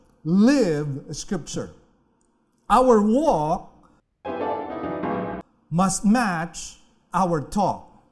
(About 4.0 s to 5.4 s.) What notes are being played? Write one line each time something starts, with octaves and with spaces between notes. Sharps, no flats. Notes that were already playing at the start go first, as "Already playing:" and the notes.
B3 E4 G4 C5 G#5
D4 A4 D5 F5 F#5
B3 D#4 E4
E3 F#3 D4 D#4
A1 B2 E3 G#3 F4 G4
B1